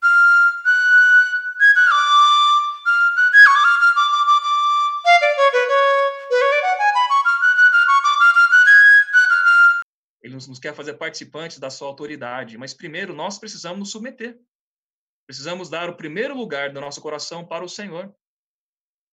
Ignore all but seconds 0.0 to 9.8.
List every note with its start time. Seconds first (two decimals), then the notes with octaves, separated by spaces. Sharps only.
0.03 F6
0.66 F#6
1.60 G#6
1.76 F#6
1.87 F6
1.91 D6
2.86 F6
3.17 F#6
3.33 G#6
3.46 C#6
3.56 D6
3.64 F6
3.80 F6
3.96 D6
4.12 D6
4.27 D6
4.43 D6
5.05 F5
5.21 D5
5.37 C#5
5.53 B4
5.68 C#5
6.31 B4
6.42 C#5
6.52 D5
6.63 F#5
6.79 G#5
6.95 B5
7.10 C#6
7.25 F6
7.41 F#6
7.57 F#6
7.73 F6
7.88 C#6
8.04 D6
8.20 F6
8.35 F6
8.52 F#6
8.66 G#6
9.14 F#6
9.30 F6
9.45 F6